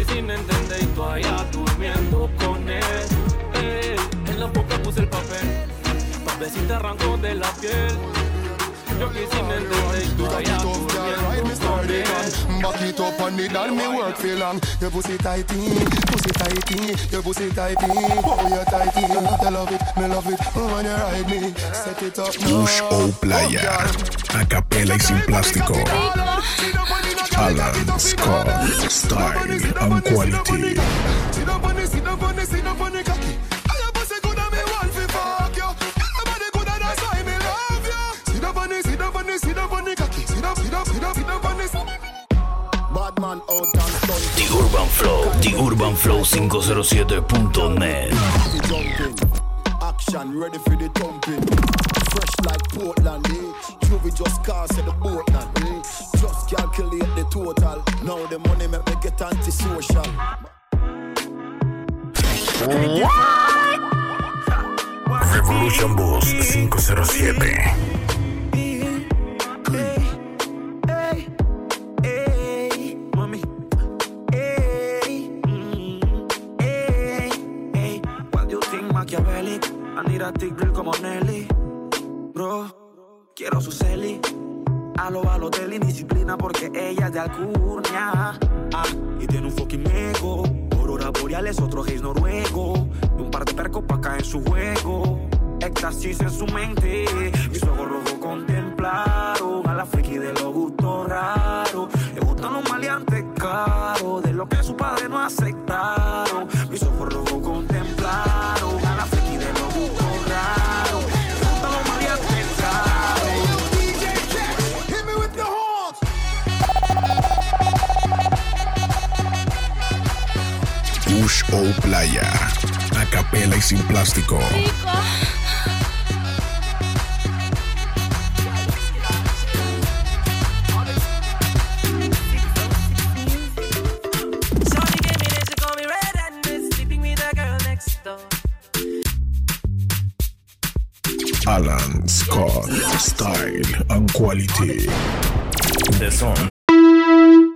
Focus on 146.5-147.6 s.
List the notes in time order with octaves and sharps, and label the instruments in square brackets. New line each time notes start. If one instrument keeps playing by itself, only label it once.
[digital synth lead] E4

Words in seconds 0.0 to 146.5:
sin entender y tú allá durmiendo con él. Ey, en la boca puse el papel. Pa' ver si te arrancó de la piel. Yo quisimiento tú Back it up, girl, ride me sturdy man Back it up on me, down me work feel long. Your pussy tighty, pussy tighty Your pussy tighty, oh you tighty You love it, me love it, oh, when you ride me Set it up now. Bush o oh, oh, Playa. A capela y sin plástico. Alan Scott. Style and quality. Sit up on the, sit up on the, sit up on the cocky the, sit up on the, sit up on the cocky Sit up, sit up, sit up, sit up on the Bad man out and stunt The Urban Flow, The Urban Flow 507.net. Action ready for the thumping. Fresh like Portland, eh? Juvie just cast at the boat now, eh? Just calculate the total. Now the money make me get antisocial. Revolution Boss 507. I need a thick girl como Nelly. Bro, quiero su celi. A lo a lo de la indisciplina porque ella es de Alcurnia. Ah, y tiene un fucking ego. Aurora boreales, otro gays noruego. Y un par de percos pa' caer en su juego. Éxtasis en su mente. Mis ojos rojos contemplaron a la friki de los gustos raros. Le gustan los maleantes caros. De lo que su padre no aceptaron. Mis ojos rojos contemplaron a la friki o Playa. A capela y sin plástico. Alan Scott. Style and quality. The Son